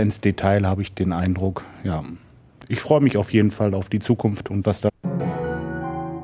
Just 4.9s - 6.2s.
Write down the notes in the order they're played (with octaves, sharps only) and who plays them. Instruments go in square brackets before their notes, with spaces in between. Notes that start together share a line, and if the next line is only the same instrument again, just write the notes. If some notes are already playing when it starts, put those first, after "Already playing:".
[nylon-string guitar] F#2 [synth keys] C#3 F3 F#3
[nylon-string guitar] E2 C#3 F#3 [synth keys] A4 B4 F#5
[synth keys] D#2 F#6
G5 C6